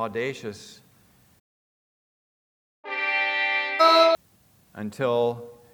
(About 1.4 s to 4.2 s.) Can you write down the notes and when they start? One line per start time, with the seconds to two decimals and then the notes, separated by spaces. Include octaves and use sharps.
2.85 C4 D4 G4
3.80 C3 F3 G#3 E4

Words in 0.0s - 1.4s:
audacious